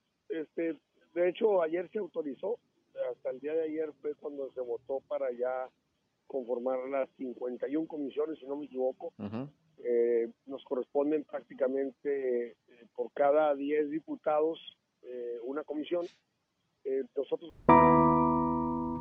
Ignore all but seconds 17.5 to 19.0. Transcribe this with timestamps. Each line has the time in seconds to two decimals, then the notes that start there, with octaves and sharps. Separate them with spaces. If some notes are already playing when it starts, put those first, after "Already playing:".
17.68 D#2 B3 E4 A#5 B5 D6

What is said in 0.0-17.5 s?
este, de hecho, ayer se autorizó, hasta el día de ayer fue cuando se votó para ya conformar las 51 comisiones, si no me equivoco. eh, nos corresponden prácticamente eh, por cada 10 diputados eh, una comisión. Eh, nosotros